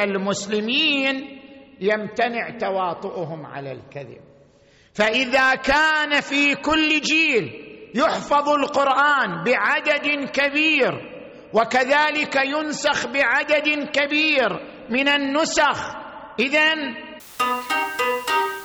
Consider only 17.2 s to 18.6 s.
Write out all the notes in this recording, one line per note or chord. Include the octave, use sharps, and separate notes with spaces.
B3
D#4 G4
B3
D#4 G4